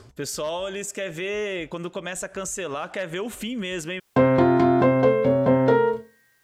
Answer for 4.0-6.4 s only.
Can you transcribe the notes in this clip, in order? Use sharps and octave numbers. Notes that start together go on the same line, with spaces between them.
C3 C5
C3 F4
C3 F4
C3 C5
A3 C5
C3 C#5
C3 C5
A3 A#4